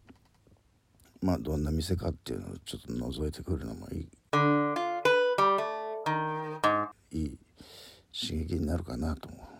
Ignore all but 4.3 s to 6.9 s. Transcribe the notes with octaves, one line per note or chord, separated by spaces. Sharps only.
D3
F4
B4
G3
A3
D#3
G#2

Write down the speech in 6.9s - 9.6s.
いい刺激になるかなと